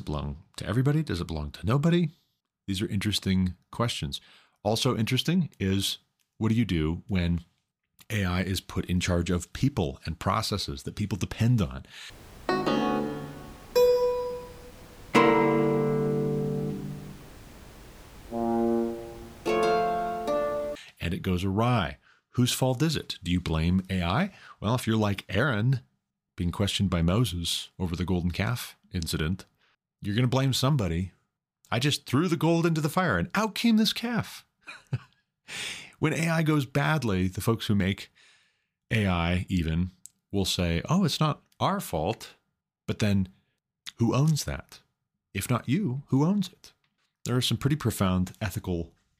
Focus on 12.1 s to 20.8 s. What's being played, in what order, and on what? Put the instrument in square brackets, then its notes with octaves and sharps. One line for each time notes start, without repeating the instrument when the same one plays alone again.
[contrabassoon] G#1 [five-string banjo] F#4
[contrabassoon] D2 [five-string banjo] B3 C#4
[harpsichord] B4
[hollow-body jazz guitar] C2 D3 A#3 E4 A#4 C6
[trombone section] A#2
[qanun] F3 A3 C#5
C5 F5
D4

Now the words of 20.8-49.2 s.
and it goes awry. Whose fault is it? Do you blame AI? Well, if you're like Aaron being questioned by Moses over the golden calf incident, you're going to blame somebody. I just threw the gold into the fire and out came this calf. when AI goes badly, the folks who make AI even will say, oh, it's not our fault. But then who owns that? If not you, who owns it? There are some pretty profound ethical